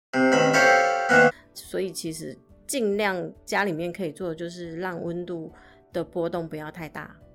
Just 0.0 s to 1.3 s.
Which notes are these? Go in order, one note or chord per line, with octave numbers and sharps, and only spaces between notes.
C3
A1 D#3 B5
E4 F4 G4 A4 C5 C#5
D#3 E3 A#3 B3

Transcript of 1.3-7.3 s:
所以其实尽量家里面可以做的就是让温度的波动不要太大